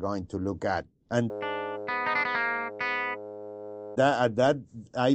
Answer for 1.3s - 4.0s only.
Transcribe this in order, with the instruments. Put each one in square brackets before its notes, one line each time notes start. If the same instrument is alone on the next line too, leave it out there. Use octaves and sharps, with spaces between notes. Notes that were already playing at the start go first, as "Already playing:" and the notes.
Already playing: [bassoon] G#2
[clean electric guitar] D4
[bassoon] G#2 [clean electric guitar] B3
[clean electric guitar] D#4
D4
B3
A#3
B3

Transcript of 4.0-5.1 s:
that, that I